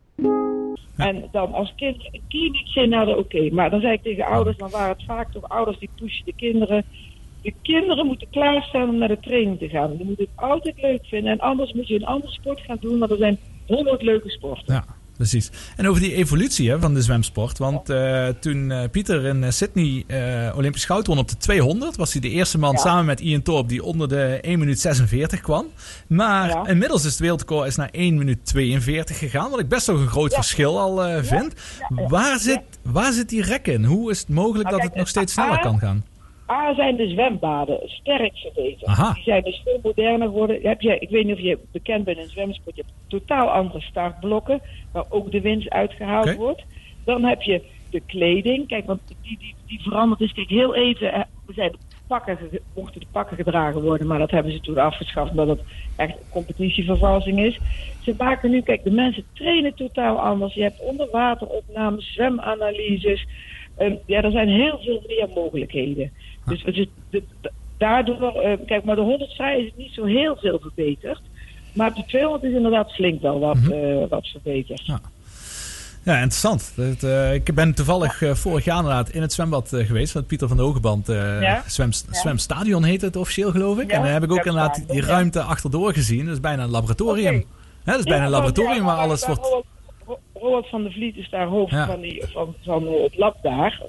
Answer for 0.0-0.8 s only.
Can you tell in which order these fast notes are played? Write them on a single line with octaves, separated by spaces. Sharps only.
D#4 C4 G#4